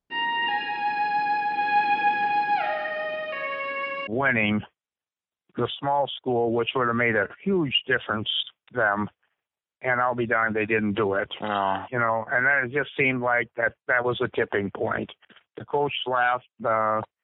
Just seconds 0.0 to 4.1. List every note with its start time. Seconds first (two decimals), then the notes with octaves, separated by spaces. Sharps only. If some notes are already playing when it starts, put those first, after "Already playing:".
0.12 A#5
0.47 G#5
1.55 G#5
2.26 G#5
2.62 D#5
3.33 C#5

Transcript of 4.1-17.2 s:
winning the small school, which would have made a huge difference to them. And I'll be darned they didn't do it. Oh. You know, and then it just seemed like that that was a tipping point. The coach left. Uh,